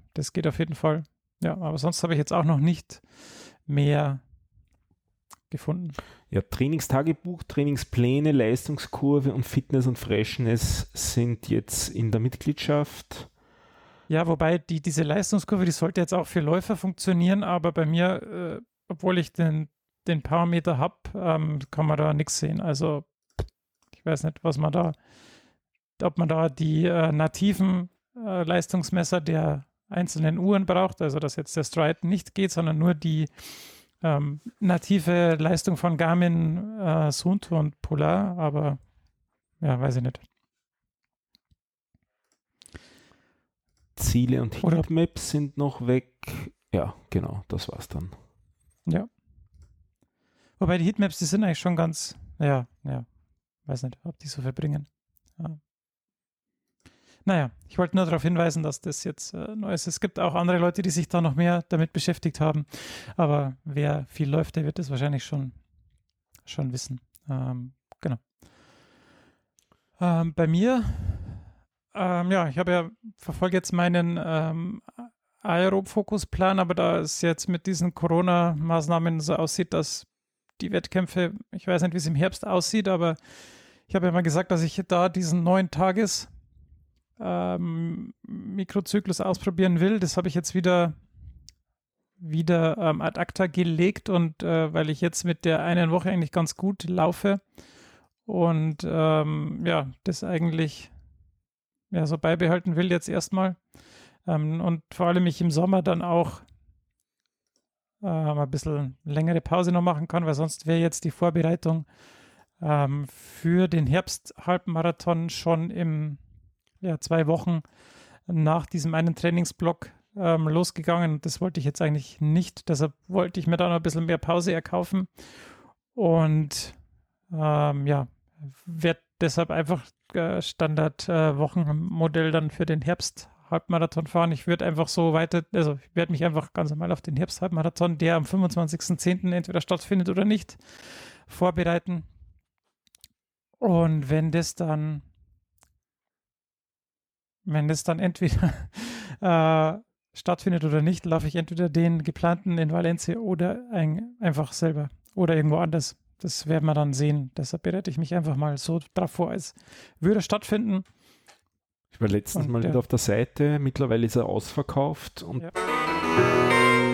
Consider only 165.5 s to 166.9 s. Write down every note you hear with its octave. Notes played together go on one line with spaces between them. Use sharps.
F#3 A3
D#3 B3
F2 E4
E2 F#3 B3
B2
A#4 C5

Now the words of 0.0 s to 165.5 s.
das geht auf jeden Fall. Ja, aber sonst habe ich jetzt auch noch nicht mehr gefunden. Ja, Trainingstagebuch, Trainingspläne, Leistungskurve und Fitness und Freshness sind jetzt in der Mitgliedschaft. Ja, wobei die, diese Leistungskurve, die sollte jetzt auch für Läufer funktionieren, aber bei mir, äh, obwohl ich den, den Parameter habe, ähm, kann man da nichts sehen. Also ich weiß nicht, was man da, ob man da die äh, nativen äh, Leistungsmesser der einzelnen Uhren braucht, also dass jetzt der Stride nicht geht, sondern nur die ähm, native Leistung von Garmin, äh, Sunto und Polar, aber ja, weiß ich nicht. Ziele und Heatmaps sind noch weg. Ja, genau, das war's dann. Ja. Wobei die Heatmaps, die sind eigentlich schon ganz, ja, ja, weiß nicht, ob die so verbringen. Ja. Naja, ich wollte nur darauf hinweisen, dass das jetzt äh, neu ist. Es gibt auch andere Leute, die sich da noch mehr damit beschäftigt haben. Aber wer viel läuft, der wird es wahrscheinlich schon, schon wissen. Ähm, genau. Ähm, bei mir ähm, ja, ich habe ja verfolge jetzt meinen ähm, Aerob-Fokusplan, aber da es jetzt mit diesen Corona-Maßnahmen so aussieht, dass die Wettkämpfe, ich weiß nicht, wie es im Herbst aussieht, aber ich habe ja mal gesagt, dass ich da diesen neun Tages ähm, Mikrozyklus ausprobieren will. Das habe ich jetzt wieder wieder ähm, ad acta gelegt und äh, weil ich jetzt mit der einen Woche eigentlich ganz gut laufe und ähm, ja, das eigentlich ja, so beibehalten will jetzt erstmal. Ähm, und vor allem ich im Sommer dann auch äh, ein bisschen längere Pause noch machen kann, weil sonst wäre jetzt die Vorbereitung ähm, für den Herbst-Halbmarathon schon im ja, zwei Wochen nach diesem einen Trainingsblock ähm, losgegangen. Und das wollte ich jetzt eigentlich nicht. Deshalb wollte ich mir da noch ein bisschen mehr Pause erkaufen. Und ähm, ja, werde deshalb einfach äh, Standard-Wochenmodell äh, dann für den Herbst Halbmarathon fahren. Ich würde einfach so weiter, also ich werde mich einfach ganz normal auf den Herbst-Halbmarathon, der am 25.10. entweder stattfindet oder nicht, vorbereiten. Und wenn das dann, wenn das dann entweder äh, stattfindet oder nicht, laufe ich entweder den geplanten in Valencia oder ein, einfach selber oder irgendwo anders. Das werden wir dann sehen. Deshalb bereite ich mich einfach mal so drauf vor, als würde stattfinden. Ich war letztens und, mal wieder auf der Seite. Mittlerweile ist er ausverkauft und ja.